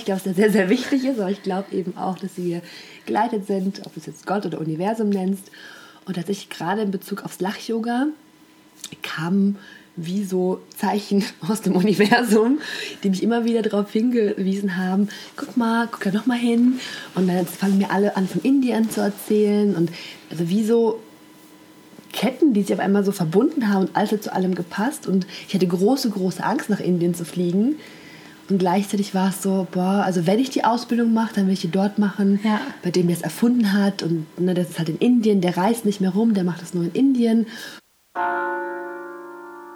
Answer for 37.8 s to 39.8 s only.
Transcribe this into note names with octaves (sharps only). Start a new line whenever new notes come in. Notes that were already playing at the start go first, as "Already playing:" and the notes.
F#3 A#3 D4 F4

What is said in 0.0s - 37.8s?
Ich glaube, dass der sehr, sehr wichtig ist, aber ich glaube eben auch, dass wir geleitet sind, ob du es jetzt Gott oder Universum nennst. Und tatsächlich gerade in Bezug aufs Lach-Yoga kamen wie so Zeichen aus dem Universum, die mich immer wieder darauf hingewiesen haben, guck mal, guck da noch mal hin. Und dann fangen mir alle an, von Indien zu erzählen. Und also wie so Ketten, die sich auf einmal so verbunden haben und alles hat zu allem gepasst. Und ich hatte große, große Angst, nach Indien zu fliegen. Und gleichzeitig war es so, boah, also wenn ich die Ausbildung mache, dann will ich die dort machen, Ja. bei dem der es erfunden hat. Und ne, das ist halt in Indien, der reist nicht mehr rum, der macht das nur in Indien.